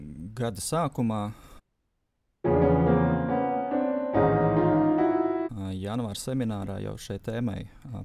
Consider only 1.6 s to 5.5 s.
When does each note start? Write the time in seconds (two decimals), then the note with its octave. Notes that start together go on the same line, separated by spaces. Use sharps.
2.44 E2 C#3 F3 C#4
2.53 D4
2.62 B3 C#4
2.86 A#3 C4
3.29 B3 C#4
3.71 C4 D4
4.13 A1 G#2 D#3 C#4 D#4
4.56 D#4 F4
4.98 E4 F#4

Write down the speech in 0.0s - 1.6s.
gada sākumā,